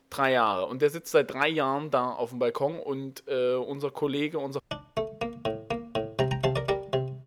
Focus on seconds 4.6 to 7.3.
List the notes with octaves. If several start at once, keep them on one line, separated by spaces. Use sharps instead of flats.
D4
A3
A#3
A2
A#3
A2
C3 G5 A#5
G5 A#5
C3 F5 A5
A#4 D5
G3 A#4 D5
C3